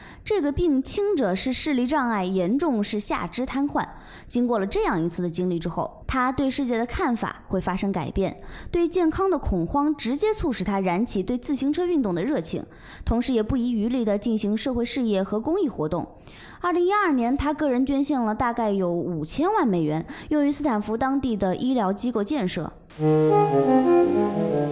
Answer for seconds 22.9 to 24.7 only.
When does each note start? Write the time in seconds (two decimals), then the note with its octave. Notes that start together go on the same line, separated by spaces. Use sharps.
22.99 D#3
23.30 G#4
23.48 C#3
23.65 C4
23.85 F4
24.01 G2
24.13 G#3
24.33 E3
24.47 D3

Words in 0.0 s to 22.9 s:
这个病轻者是视力障碍，严重是下肢瘫痪。经过了这样一次的经历之后，他对世界的看法会发生改变，对健康的恐慌直接促使他燃起对自行车运动的热情，同时也不遗余力地进行社会事业和公益活动。二零一二年，他个人捐献了大概有五千万美元，用于斯坦福当地的医疗机构建设。